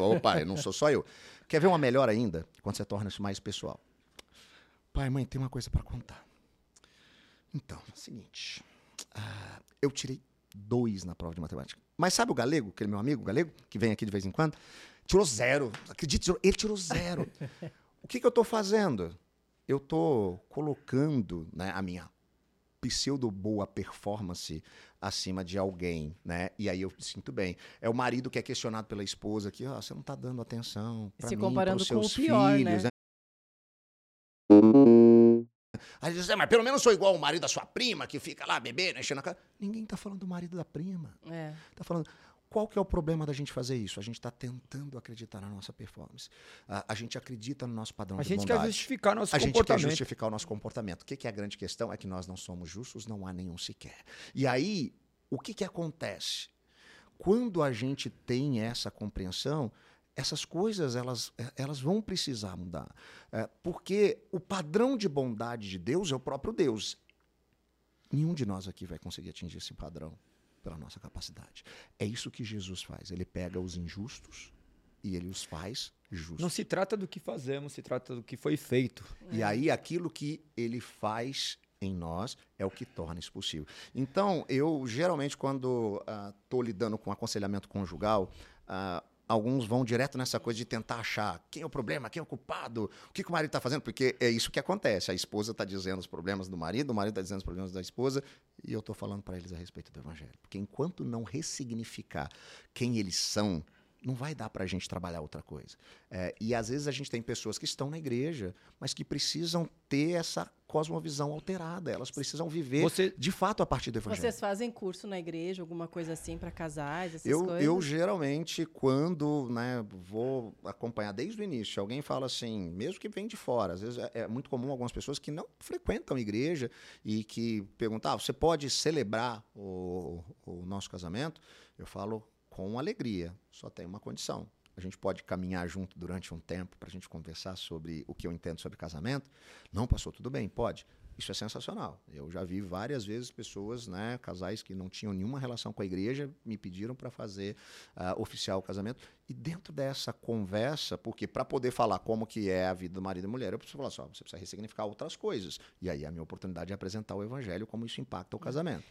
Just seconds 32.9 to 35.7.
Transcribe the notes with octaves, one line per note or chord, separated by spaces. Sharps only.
G#2
A2
C#3
A#2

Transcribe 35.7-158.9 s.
né? Aí diz, é, mas pelo menos sou igual o marido da sua prima que fica lá bebendo, enchendo a cara. Ninguém tá falando do marido da prima. É. Tá falando qual que é o problema da gente fazer isso? A gente está tentando acreditar na nossa performance. A, a, gente acredita no nosso padrão a de bondade. A gente quer justificar nosso a comportamento. A gente quer justificar o nosso comportamento. O que, que é a grande questão? É que nós não somos justos, não há nenhum sequer. E aí, o que, que acontece? Quando a gente tem essa compreensão, essas coisas elas, elas vão precisar mudar. É, porque o padrão de bondade de Deus é o próprio Deus. Nenhum de nós aqui vai conseguir atingir esse padrão pela nossa capacidade. É isso que Jesus faz. Ele pega os injustos e ele os faz justos. Não se trata do que fazemos, se trata do que foi feito. E aí aquilo que ele faz em nós é o que torna isso possível. Então, eu geralmente, quando estou uh, lidando com aconselhamento conjugal, uh, alguns vão direto nessa coisa de tentar achar quem é o problema, quem é o culpado, o que, que o marido está fazendo, porque é isso que acontece. A esposa está dizendo os problemas do marido, o marido está dizendo os problemas da esposa, e eu estou falando para eles a respeito do evangelho. Porque enquanto não ressignificar quem eles são, não vai dar para a gente trabalhar outra coisa. É, e às vezes a gente tem pessoas que estão na igreja, mas que precisam ter essa cosmovisão alterada. Elas precisam viver Você... de fato a partir do evangelho. Vocês fazem curso na igreja, alguma coisa assim para casais, essas eu, coisas? Eu geralmente, quando né, vou acompanhar desde o início, alguém fala assim, mesmo que vem de fora, às vezes é, é muito comum algumas pessoas que não frequentam a igreja e que perguntam, ah, você pode celebrar o, o nosso casamento? Eu falo, com alegria. Só tem uma condição. A gente pode caminhar junto durante um tempo para a gente conversar sobre o que eu entendo sobre casamento. Não passou tudo bem? Pode. Isso é sensacional. Eu já vi várias vezes pessoas, né, casais que não tinham nenhuma relação com a igreja, me pediram para fazer uh, oficial o casamento. E dentro dessa conversa, porque para poder falar como que é a vida do marido e mulher, eu preciso falar só, você precisa ressignificar outras coisas. E aí a minha oportunidade é apresentar o evangelho, como isso impacta o casamento.